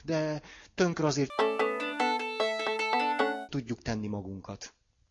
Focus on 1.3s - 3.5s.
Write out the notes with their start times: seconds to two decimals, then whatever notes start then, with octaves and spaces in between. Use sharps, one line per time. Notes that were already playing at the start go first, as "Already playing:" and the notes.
Already playing: D5
1.39 A3 C#4 A4
1.59 A3 B3 C#4
1.80 D4
2.00 B3 A4
2.19 A4
2.40 A3 E5
2.59 A4
2.67 A3
2.79 A4
2.93 B3
3.00 D4
3.19 A3 C#4 F#5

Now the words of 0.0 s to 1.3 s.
de tönkre azért